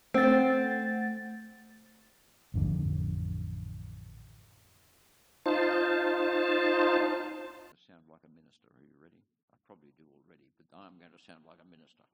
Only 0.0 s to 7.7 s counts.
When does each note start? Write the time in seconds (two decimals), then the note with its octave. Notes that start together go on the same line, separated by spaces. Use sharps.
0.14 A3 C4 F#5 A6
2.54 A1 F2 D3
5.46 D#4 F4 C5 A5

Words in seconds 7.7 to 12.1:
to sound like a minister. Are you ready? I probably do already, but I'm going to sound like a minister.